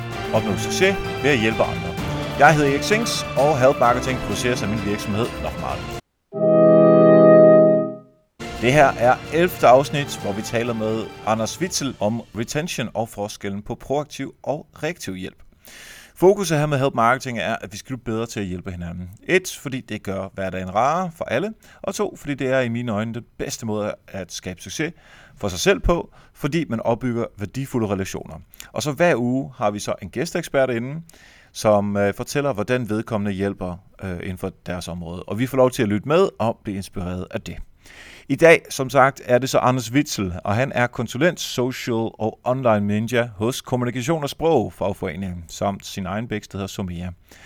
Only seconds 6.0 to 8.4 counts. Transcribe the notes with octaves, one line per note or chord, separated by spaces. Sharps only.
C3 E3 G#3 G4 D#5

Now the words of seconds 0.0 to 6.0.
opnå succes ved at hjælpe andre. Jeg hedder Erik Sings, og Help Marketing producerer sig min virksomhed Nochmal.